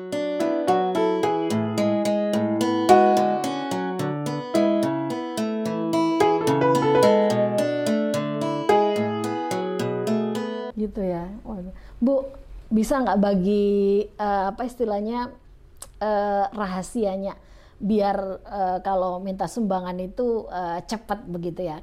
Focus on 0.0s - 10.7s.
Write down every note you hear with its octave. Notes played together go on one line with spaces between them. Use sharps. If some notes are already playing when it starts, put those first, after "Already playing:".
Already playing: F#3
D4
B3 E4
F#3 F#4
E4 A4
E3 G#4
A2
G#3
G#3
A2
B3
G#3 F#4
D3
C#4
F#3
D3
B3
G#3 E4
C#3
B3
A3
E3
E4
E3 G#4
A4
C#3
B4
B3
A4
B4
G#3 A4
B2
D4
A3
D3
E4
G#3 G#4
A2
B3
F#3
B2
A3
B3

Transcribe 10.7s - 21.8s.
Gitu ya. Waduh. Bu, bisa nggak bagi eh, apa istilahnya eh, rahasianya biar eh, kalau minta sumbangan itu eh, cepat begitu ya.